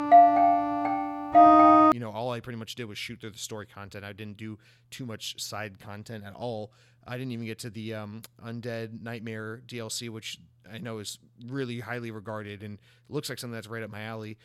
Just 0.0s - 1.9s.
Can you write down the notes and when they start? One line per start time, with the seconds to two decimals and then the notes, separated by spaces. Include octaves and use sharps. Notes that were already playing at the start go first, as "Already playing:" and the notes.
Already playing: D4
0.12 F5
0.36 G5
0.85 G5
1.35 D#4 F5
1.59 G5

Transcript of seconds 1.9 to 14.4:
You know, all I pretty much did was shoot through the story content. I didn't do too much side content at all. I didn't even get to the um, Undead Nightmare DLC, which I know is really highly regarded and looks like something that's right up my alley.